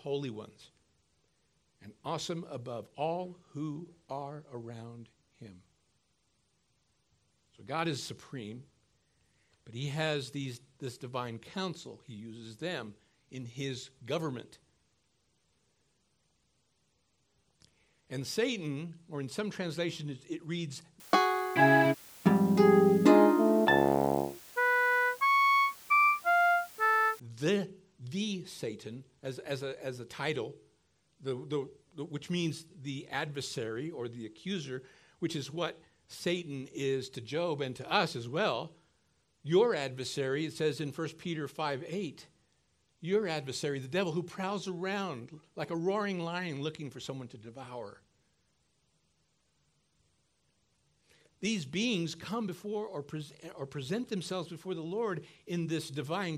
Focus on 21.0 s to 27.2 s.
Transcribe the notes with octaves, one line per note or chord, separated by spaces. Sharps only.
F#4 G#4
C#3 E4 E5 G#5 G#6
F2 G#2 G3
G4 G#4
G#3 D4 D#4 F4 D#5
A3
C#2 A5
B4
C#6
D6
F5
A4